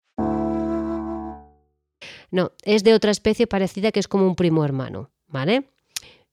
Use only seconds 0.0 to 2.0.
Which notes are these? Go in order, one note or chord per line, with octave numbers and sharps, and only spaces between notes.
D2 E4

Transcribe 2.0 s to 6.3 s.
No, es de otra especie parecida que es como un primo hermano, ¿vale?